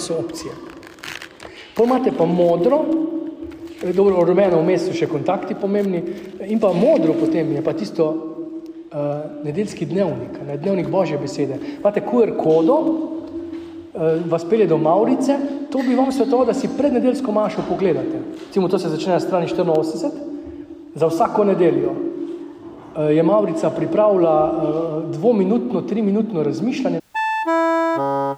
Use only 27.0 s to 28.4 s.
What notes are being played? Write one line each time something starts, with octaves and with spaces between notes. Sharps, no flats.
A5
E4
C#3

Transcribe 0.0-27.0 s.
so opcije. Pomate pa modro, eh, dobro, rumeno vmes so še kontakti pomembni, in pa modro potem je pa tisto uh, nedeljski dnevnik, ne, dnevnik Božje besede. Imate QR kodo, uh, vas pelje do Maurice, to bi vam svetoval, da si pred nedeljsko mašo pogledate. Cimo, to se začne na strani 84, za vsako nedeljo. Uh, je Maurica pripravila uh, dvominutno, triminutno razmišljanje